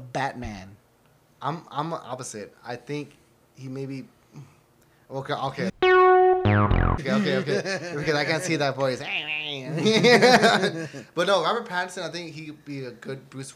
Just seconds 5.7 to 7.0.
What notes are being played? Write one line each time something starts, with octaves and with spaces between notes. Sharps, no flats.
F#4
G#2
F1